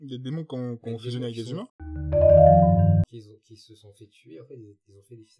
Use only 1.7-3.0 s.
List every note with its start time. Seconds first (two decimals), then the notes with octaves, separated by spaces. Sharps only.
1.80 D#2
1.96 D3
2.12 F2 D5
2.21 D#5
2.29 D#3 D5
2.37 F5
2.46 F3
2.62 G2
2.79 D#3